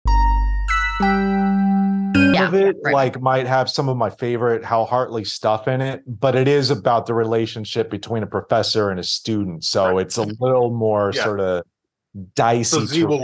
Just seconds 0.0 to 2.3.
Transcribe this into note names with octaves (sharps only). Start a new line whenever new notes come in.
G1 A#5
E6 F#6 B6
G3 G5
G2 C#4 F6 G6 D#7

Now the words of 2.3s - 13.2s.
Yeah, of it right. like might have some of my favorite Hal Hartley stuff in it, but it is about the relationship between a professor and a student. So Right. it's a little more Yeah. sort of dicey. So Z will